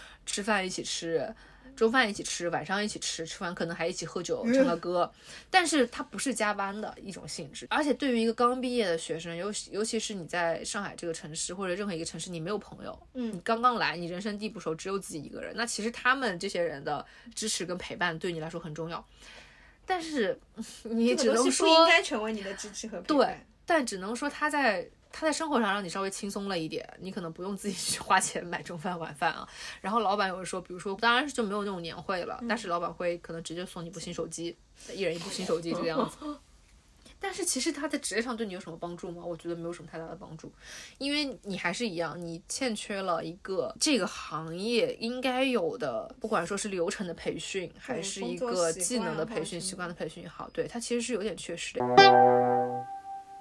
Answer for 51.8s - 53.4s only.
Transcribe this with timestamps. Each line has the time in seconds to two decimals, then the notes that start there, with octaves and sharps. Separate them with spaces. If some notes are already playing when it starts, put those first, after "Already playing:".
Already playing: B2
51.97 G4